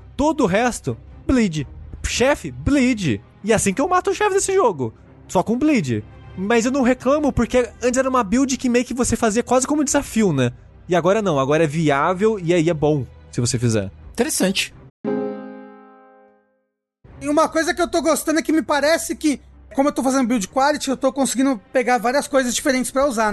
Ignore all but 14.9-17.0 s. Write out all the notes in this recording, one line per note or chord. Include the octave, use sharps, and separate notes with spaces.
G#3 C4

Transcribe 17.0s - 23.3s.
E uma coisa que eu tô gostando é que me parece que, como eu tô fazendo build quality, eu tô conseguindo pegar várias coisas diferentes pra usar,